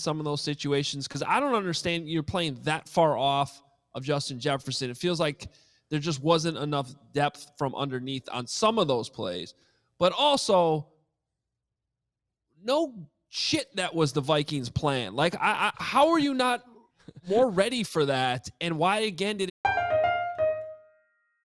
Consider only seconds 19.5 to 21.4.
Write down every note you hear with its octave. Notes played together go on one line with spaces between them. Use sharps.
G5
F5
D#5
F5
D#5